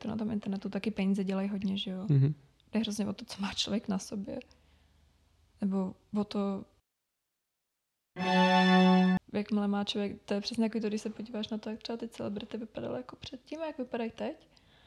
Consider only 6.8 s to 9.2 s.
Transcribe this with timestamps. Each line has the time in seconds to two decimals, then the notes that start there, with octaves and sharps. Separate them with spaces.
8.21 F#3 F#4 A5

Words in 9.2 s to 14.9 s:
jakmile má člověk, to je přesně jako to, když se podíváš na to, jak třeba ty celebrity vypadaly jako předtím a jak vypadají teď,